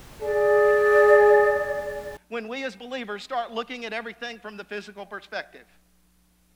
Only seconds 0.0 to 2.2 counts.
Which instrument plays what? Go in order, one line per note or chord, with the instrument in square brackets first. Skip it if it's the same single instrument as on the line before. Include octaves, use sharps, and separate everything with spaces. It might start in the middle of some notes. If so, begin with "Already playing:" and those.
[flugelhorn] G#4 [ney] D5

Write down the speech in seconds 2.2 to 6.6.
when we as believers start looking at everything from the physical perspective.